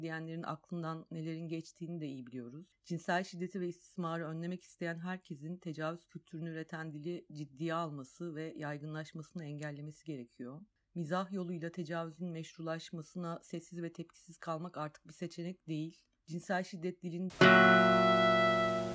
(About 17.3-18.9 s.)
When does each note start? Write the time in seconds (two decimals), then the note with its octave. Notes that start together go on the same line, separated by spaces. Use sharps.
17.41 A#2 F#3 E5